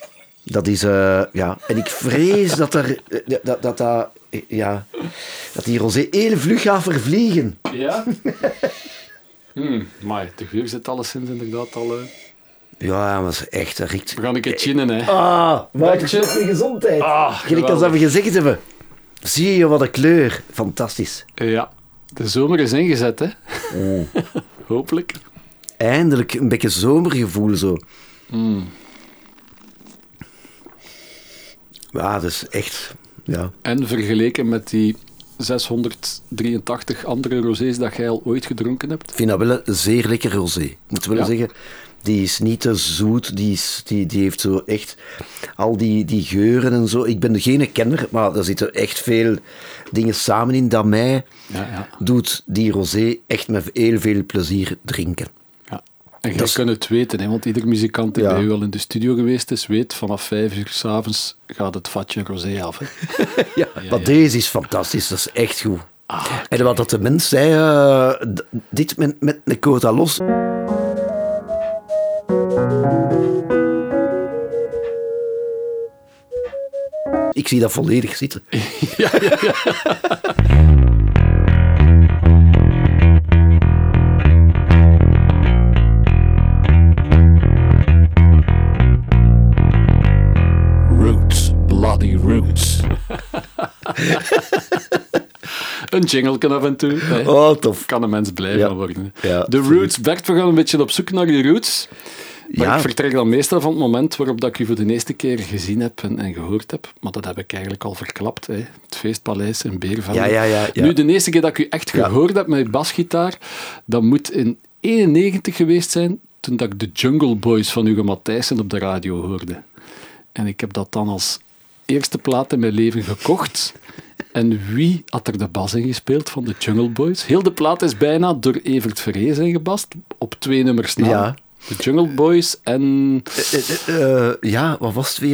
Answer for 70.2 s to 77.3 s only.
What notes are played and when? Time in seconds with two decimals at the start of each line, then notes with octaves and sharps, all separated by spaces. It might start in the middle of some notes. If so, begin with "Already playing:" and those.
Already playing: F#3
70.28 A#3
70.68 G#3 C#5
70.96 C#5
71.09 E5
71.13 D#5
71.49 E5
71.90 D#5
72.29 F#3 B4
72.50 B4
72.57 B2
72.70 G#4
72.83 C#3
72.90 E4
73.10 E3 F#4 G#4
73.50 B3 F#4
73.55 E4
73.91 C#4 E4
74.11 F#4
74.31 A#4
74.51 A#4
74.72 A#4
76.32 B4
76.52 C#5
76.73 C#5
76.92 D#5
77.06 C#4
77.13 D#4 E5 F#5